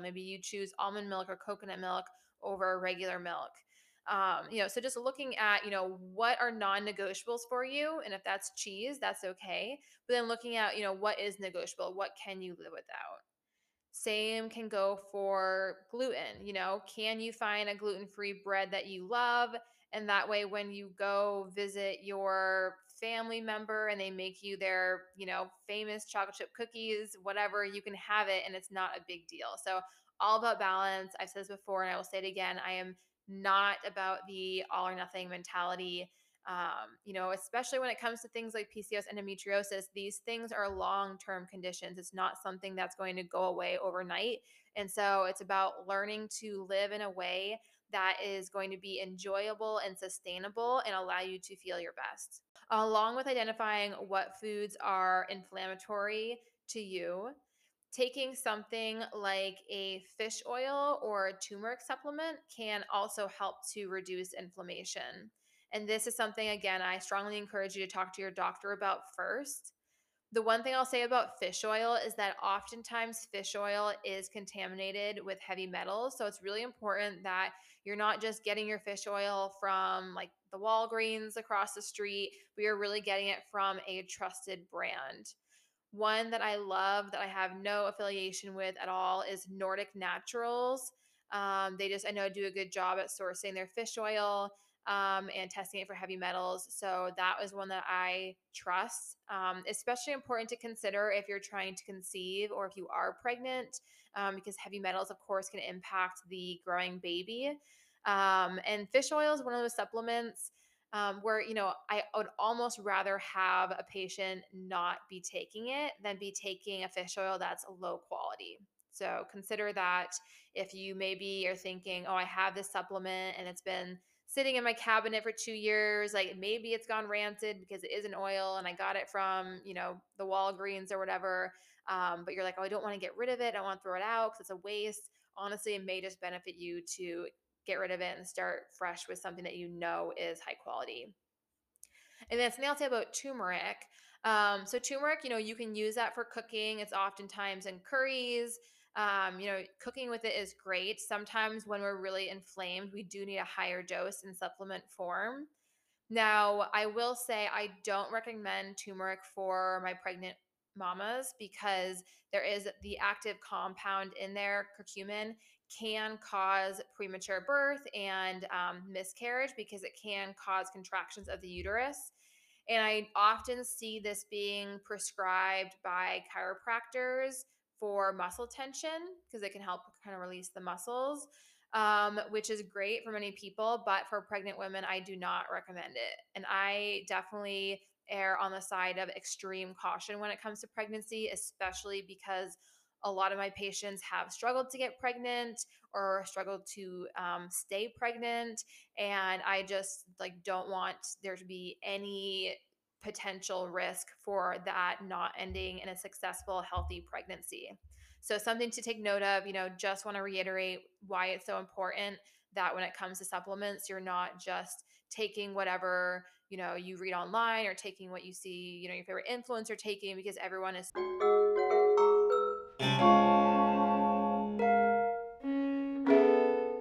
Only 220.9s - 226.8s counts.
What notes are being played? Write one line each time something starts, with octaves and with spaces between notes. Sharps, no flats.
D4 F#4 D5 G5
G#4 D#5 F#5 E6
F#4 C#5 F#5
G#4 A#4 E5 F#5
G#4 G5 A#5 B5 C#6 E6
B4 E6
C3 G3 C#4 C5 A5
C#2 C#5 F5 C#6
A#4 F5
C#4
B3 C#4 G#4 A4 E5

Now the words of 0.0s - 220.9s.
Maybe you choose almond milk or coconut milk over regular milk. Um, you know, so just looking at, you know, what are non-negotiables for you, and if that's cheese, that's okay. But then looking at, you know, what is negotiable, what can you live without? Same can go for gluten. You know, can you find a gluten-free bread that you love? And that way, when you go visit your family member and they make you their, you know, famous chocolate chip cookies, whatever, you can have it and it's not a big deal. So, all about balance. I've said this before and I will say it again. I am not about the all or nothing mentality. Um, you know, especially when it comes to things like PCOS endometriosis, these things are long term conditions. It's not something that's going to go away overnight. And so it's about learning to live in a way that is going to be enjoyable and sustainable and allow you to feel your best. Along with identifying what foods are inflammatory to you, taking something like a fish oil or a turmeric supplement can also help to reduce inflammation. And this is something, again, I strongly encourage you to talk to your doctor about first. The one thing I'll say about fish oil is that oftentimes fish oil is contaminated with heavy metals. So it's really important that you're not just getting your fish oil from like the Walgreens across the street, but you're really getting it from a trusted brand. One that I love that I have no affiliation with at all is Nordic Naturals. Um, they just, I know, do a good job at sourcing their fish oil um, and testing it for heavy metals. So that was one that I trust. Um, especially important to consider if you're trying to conceive or if you are pregnant, um, because heavy metals, of course, can impact the growing baby. Um, and fish oil is one of those supplements um, where you know I would almost rather have a patient not be taking it than be taking a fish oil that's low quality. So consider that if you maybe are thinking, oh, I have this supplement and it's been sitting in my cabinet for two years, like maybe it's gone rancid because it is an oil and I got it from you know the Walgreens or whatever. Um, but you're like, oh, I don't want to get rid of it. I want to throw it out because it's a waste. Honestly, it may just benefit you to get rid of it and start fresh with something that you know is high quality. And then something say about turmeric. Um, so turmeric, you know, you can use that for cooking. It's oftentimes in curries. Um, you know, cooking with it is great. Sometimes when we're really inflamed, we do need a higher dose in supplement form. Now, I will say I don't recommend turmeric for my pregnant mamas because there is the active compound in there, curcumin, can cause premature birth and um, miscarriage because it can cause contractions of the uterus. And I often see this being prescribed by chiropractors for muscle tension because it can help kind of release the muscles, um, which is great for many people. But for pregnant women, I do not recommend it. And I definitely err on the side of extreme caution when it comes to pregnancy, especially because a lot of my patients have struggled to get pregnant or struggled to um, stay pregnant and i just like don't want there to be any potential risk for that not ending in a successful healthy pregnancy So, something to take note of, you know, just want to reiterate why it's so important that when it comes to supplements, you're not just taking whatever, you know, you read online or taking what you see, you know, your favorite influencer taking because everyone is